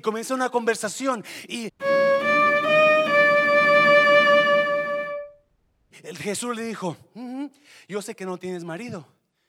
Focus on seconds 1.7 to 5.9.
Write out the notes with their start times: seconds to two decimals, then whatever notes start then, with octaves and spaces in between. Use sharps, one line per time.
1.82 C#5
2.25 D5
2.68 D#5
3.11 D5